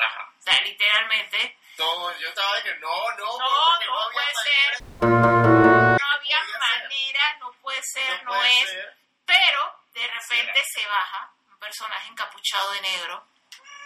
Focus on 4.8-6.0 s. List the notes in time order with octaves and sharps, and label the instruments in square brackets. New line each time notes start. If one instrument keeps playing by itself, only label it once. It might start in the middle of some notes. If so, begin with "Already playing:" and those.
[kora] A#2 [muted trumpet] F4
[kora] A#2
[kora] A2 [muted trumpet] F#4
[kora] A#2